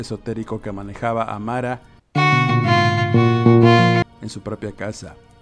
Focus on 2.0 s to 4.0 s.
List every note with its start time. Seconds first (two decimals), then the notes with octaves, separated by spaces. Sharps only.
2.16 D3 F#4
2.33 B2
2.49 A#2
2.65 G#2 F4
3.14 A#2 F#4
3.46 A#2
3.63 A#2 F4
3.79 F3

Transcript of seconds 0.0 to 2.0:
esotérico que manejaba Amara